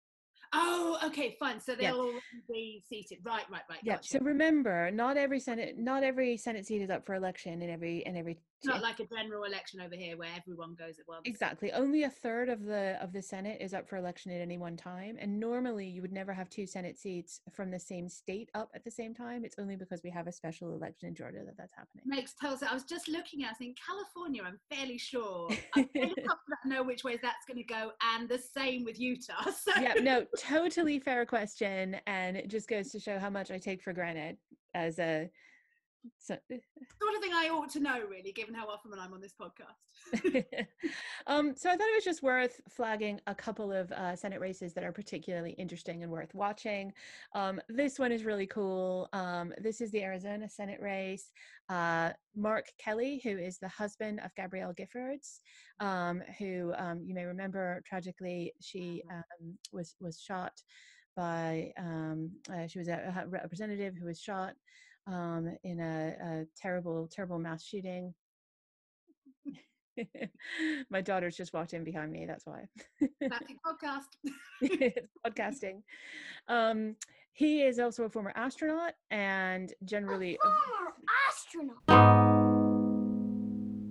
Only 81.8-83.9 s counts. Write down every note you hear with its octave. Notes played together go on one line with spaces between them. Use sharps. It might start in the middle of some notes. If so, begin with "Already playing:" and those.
G#2 B3 D#4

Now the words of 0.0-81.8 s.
Oh, okay, fine. So they'll yeah. be seated. Right, right, right. Yeah. Gotcha. So remember, not every senate, not every senate seat is up for election in every in every it's not like a general election over here where everyone goes at once. Exactly. Only a third of the of the Senate is up for election at any one time. And normally you would never have two Senate seats from the same state up at the same time. It's only because we have a special election in Georgia that that's happening. Makes total sense. I was just looking at, I think California, I'm fairly sure. I know which ways that's going to go. And the same with Utah. So. Yeah, no, totally fair question. And it just goes to show how much I take for granted as a so sort of thing I ought to know, really, given how often I'm on this podcast. um, so I thought it was just worth flagging a couple of uh, Senate races that are particularly interesting and worth watching. Um, this one is really cool. Um, this is the Arizona Senate race. Uh, Mark Kelly, who is the husband of Gabrielle Giffords, um, who um, you may remember tragically, she mm-hmm. um, was was shot by uh, she was a representative who was shot um, in a, a terrible, terrible mass shooting. My daughter's just walked in behind me. That's why. podcast. it's podcasting. Um, he is also a former astronaut and generally a former a, astronaut.